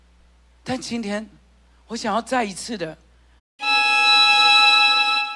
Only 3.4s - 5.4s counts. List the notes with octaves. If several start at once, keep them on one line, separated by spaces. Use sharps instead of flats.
G#5 E6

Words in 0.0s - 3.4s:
但今天我想要再一次的。